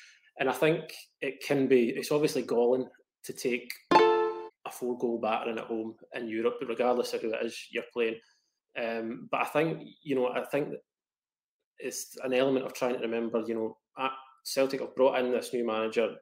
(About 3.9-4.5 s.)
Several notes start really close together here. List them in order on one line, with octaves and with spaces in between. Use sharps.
F4 A5 A4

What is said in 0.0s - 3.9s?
And I think it can be. It's obviously galling to take